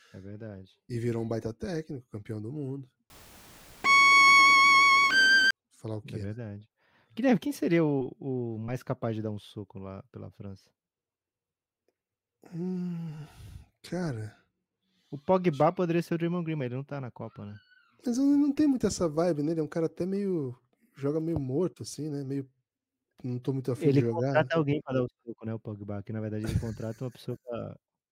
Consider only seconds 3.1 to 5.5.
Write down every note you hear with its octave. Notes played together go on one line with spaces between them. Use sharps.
C#6
G6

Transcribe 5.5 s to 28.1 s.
Falar o quê? É verdade. Guilherme, quem seria o, o mais capaz de dar um soco lá pela França? Hum, cara, o Pogba poderia ser o Draymond Green, mas ele não tá na Copa, né? Mas não tem muito essa vibe nele, é um cara até meio. joga meio morto, assim, né? Meio. Não tô muito afim ele de jogar. Ele contrata alguém pra dar o soco, né? O Pogba, que na verdade ele contrata uma pessoa pra